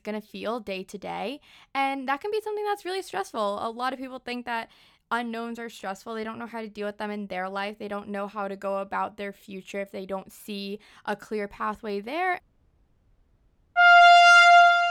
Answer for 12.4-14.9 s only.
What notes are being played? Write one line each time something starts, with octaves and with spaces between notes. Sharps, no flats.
F5